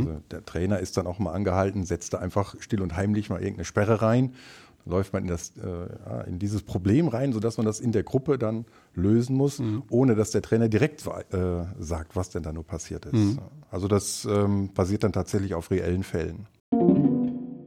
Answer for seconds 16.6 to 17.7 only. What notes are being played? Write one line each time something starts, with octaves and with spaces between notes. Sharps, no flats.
A#3
F3
G3
D3
B3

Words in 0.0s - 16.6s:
Also der Trainer ist dann auch mal angehalten, setzt da einfach still und heimlich mal irgendeine Sperre rein läuft man in, das, äh, in dieses Problem rein, sodass man das in der Gruppe dann lösen muss, mhm. ohne dass der Trainer direkt äh, sagt, was denn da nur passiert ist. Mhm. Also das ähm, basiert dann tatsächlich auf reellen Fällen.